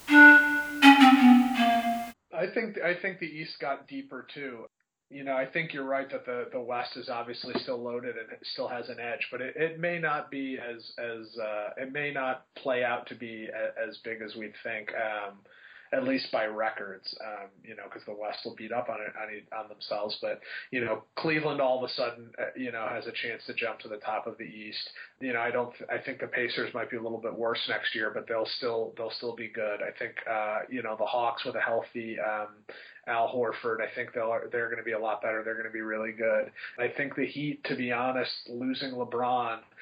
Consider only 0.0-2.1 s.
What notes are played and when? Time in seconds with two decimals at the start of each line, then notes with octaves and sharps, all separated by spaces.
0.09 D4
0.83 C#4
1.01 C4
1.19 B3
1.56 A#3